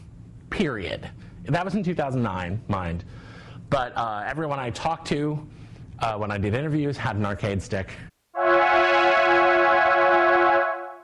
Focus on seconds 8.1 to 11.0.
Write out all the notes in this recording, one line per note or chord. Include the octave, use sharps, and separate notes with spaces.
F4 C#5 E5 F#5 G#5